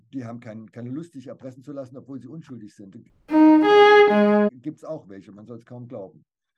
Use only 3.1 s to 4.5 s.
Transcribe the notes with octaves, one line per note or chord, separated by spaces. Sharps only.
D#4
G#4
G#3